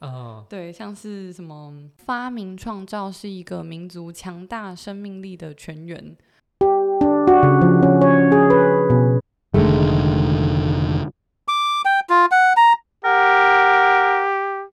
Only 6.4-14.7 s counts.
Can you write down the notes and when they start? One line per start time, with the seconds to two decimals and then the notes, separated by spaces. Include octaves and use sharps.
6.61 G4
7.01 D4
7.27 F#4
7.43 C#3
7.61 F3
7.83 C#4
8.02 C#5
8.32 G#4
8.50 B4
8.90 B2
9.54 F1 D3 D#3 G#3 A3
11.48 D6
11.85 G5
12.10 F4
12.31 F#5
12.57 A#5
13.05 G4 A#4 F#5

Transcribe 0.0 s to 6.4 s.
嗯，对，像是什么发明创造是一个民族强大生命力的泉源。